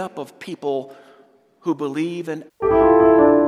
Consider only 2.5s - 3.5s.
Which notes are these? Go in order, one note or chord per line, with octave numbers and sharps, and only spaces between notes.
G4 A4
E4
F4
E4
D4